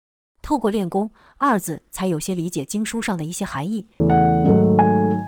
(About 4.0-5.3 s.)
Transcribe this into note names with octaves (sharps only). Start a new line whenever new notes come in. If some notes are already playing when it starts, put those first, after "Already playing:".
Already playing: E2 C#3 E3 A3
F#5
G#2 D#3 F#3 A3
G#5